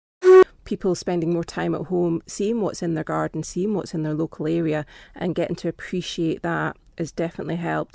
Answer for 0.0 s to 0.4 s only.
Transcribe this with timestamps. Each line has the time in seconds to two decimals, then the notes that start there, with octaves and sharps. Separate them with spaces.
0.24 F#4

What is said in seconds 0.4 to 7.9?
people spending more time at home seeing what's in their garden seeing what's in their local area and getting to appreciate that has definitely helped.